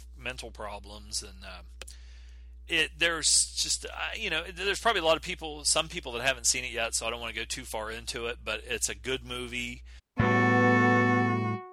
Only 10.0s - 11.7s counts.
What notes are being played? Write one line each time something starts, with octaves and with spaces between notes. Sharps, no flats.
A2 G3 B3 F#4 A4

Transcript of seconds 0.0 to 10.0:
mental problems, and uh, it there's just you know there's probably a lot of people, some people that haven't seen it yet, so I don't want to go too far into it. But it's a good movie.